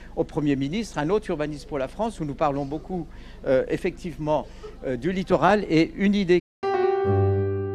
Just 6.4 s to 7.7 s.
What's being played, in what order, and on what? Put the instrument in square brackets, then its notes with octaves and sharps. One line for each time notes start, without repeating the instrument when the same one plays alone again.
[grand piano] G4
F#4
G4
[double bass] G2